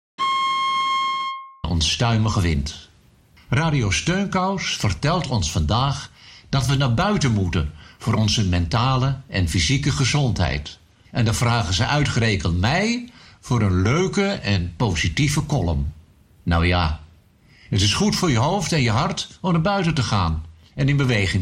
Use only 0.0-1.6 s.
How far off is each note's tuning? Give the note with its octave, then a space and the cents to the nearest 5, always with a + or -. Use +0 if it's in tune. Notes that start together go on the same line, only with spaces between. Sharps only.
C6 +40